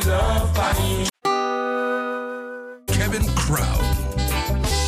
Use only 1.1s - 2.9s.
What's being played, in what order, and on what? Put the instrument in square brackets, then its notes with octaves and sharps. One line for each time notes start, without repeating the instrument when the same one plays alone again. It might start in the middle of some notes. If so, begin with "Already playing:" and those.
[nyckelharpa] B3 D#5 [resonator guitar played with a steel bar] G4 [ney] B4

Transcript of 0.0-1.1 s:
loved by you.